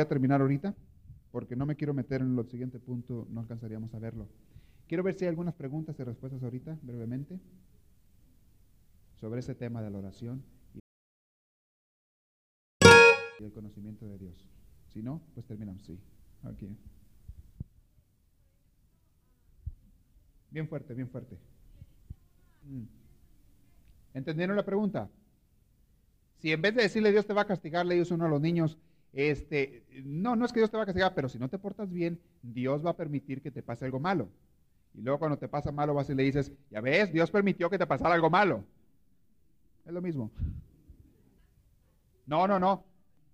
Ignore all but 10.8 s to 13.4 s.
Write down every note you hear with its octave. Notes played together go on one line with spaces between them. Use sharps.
A#4 C#5 G#5 A5